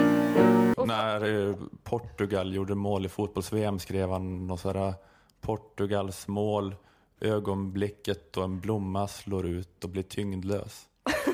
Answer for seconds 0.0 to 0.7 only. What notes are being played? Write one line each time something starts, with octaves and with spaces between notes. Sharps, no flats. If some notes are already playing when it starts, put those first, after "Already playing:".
Already playing: A#2 F3 A#3 C#4 D4
A#2 F#3 A#3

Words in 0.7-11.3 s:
Och När eh, Portugal gjorde mål i fotbolls-VM skrev han något sådär Portugals mål, ögonblicket då en blomma slår ut och blir tyngdlös.